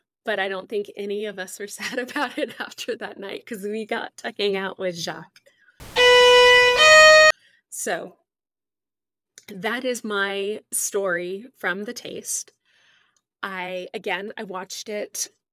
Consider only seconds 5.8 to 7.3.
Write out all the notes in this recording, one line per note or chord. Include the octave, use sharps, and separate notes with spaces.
B4
D#5